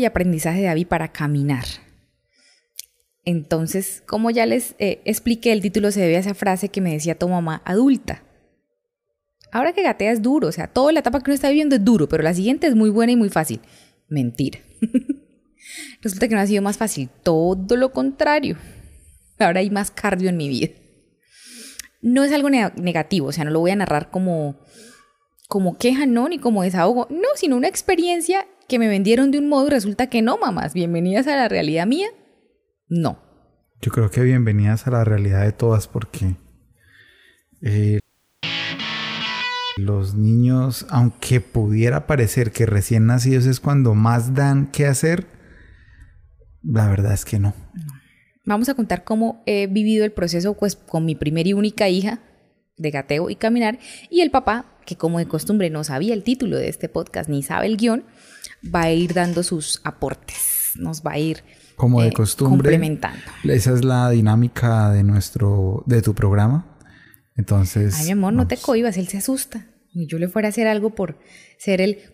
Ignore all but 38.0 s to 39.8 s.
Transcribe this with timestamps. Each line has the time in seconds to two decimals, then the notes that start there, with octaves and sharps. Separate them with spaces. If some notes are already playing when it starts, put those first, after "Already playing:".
38.44 E3 C#4
38.79 D#3 A3
39.21 A3 B4
39.41 B4